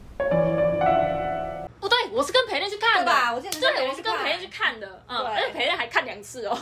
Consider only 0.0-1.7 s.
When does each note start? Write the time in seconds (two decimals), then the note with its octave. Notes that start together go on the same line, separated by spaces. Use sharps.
0.20 C#5
0.31 E3 D5
0.58 D5
0.72 E3
0.81 F#5
0.86 E5